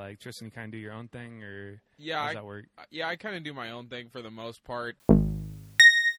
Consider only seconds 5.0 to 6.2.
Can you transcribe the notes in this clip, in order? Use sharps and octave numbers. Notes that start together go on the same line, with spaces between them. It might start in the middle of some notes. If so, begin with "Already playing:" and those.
G#1
A#6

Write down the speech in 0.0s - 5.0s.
Like Tristan, you kind of do your own thing, or Yeah, how does I- that work? yeah, I kind of do my own thing for the most part.